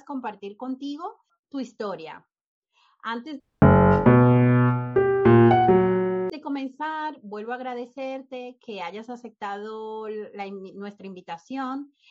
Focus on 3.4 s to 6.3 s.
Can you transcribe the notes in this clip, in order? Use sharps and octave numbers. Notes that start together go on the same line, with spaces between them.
F#1
B2
G4
A#2
F#5
F#3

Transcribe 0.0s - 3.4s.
compartir contigo tu historia. Antes